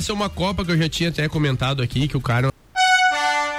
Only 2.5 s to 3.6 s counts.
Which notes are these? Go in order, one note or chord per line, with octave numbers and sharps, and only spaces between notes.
F#5
D4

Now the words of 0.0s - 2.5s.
Essa é uma Copa que eu já tinha até comentado aqui, que o cara é